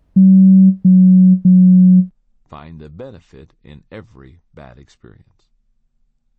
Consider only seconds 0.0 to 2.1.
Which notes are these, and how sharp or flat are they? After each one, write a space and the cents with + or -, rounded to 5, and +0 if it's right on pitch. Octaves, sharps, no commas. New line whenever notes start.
F#3 +45
F#3 +0
F#3 -15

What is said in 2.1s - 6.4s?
Find the benefit in every bad experience.